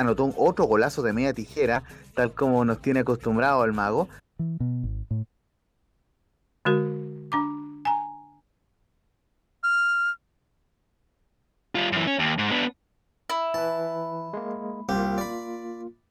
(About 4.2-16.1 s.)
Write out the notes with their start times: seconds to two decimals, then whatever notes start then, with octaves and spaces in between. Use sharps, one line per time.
4.39 E3
4.60 B2
4.83 G#1
5.11 A2
6.65 D3 G#3 F#4 A#4
7.32 D4 A#5 D6
7.85 G#5 A#5
9.63 F6
11.75 G3 F4
11.92 F#2 E3
12.07 C#4
12.19 D#2
12.38 G#2
12.51 B3 D4
13.30 E4
13.54 E3 B4 A5
14.33 G#3 A#3
14.89 C2 A#3 F4 G4
15.18 D5 B5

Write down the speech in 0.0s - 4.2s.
anotó otro golazo de media tijera, tal como nos tiene acostumbrado el mago,